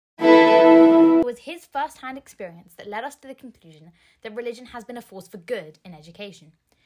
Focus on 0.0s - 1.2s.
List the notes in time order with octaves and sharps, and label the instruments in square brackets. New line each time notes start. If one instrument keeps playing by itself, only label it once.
[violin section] E4 A4 E5 [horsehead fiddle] B4
[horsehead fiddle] E4